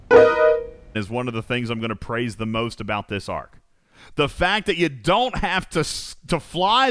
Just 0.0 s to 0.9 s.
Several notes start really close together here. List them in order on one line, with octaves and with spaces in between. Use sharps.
B4 A#4 D#5